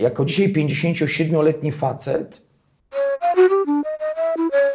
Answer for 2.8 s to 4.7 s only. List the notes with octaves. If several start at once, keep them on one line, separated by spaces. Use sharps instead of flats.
C#5
F5
F#4
G4
D4
D#5
D#5
E5
E4
C#5